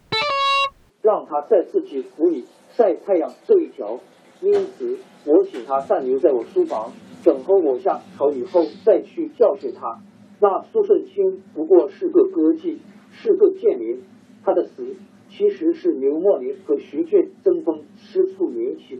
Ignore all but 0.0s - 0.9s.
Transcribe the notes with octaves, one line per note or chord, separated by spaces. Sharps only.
A4
D5
C#5